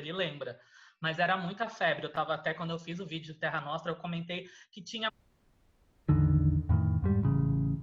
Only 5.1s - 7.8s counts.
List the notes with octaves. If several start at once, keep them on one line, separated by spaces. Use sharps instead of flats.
A1 E2 D3 D#3
F2 A2 D#3
F2 G#2 G3
A1 C#3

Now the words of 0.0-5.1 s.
ele lembra. Mas era muita febre. Eu tava até quando eu fiz o vídeo de Terra Nostra, eu comentei que tinha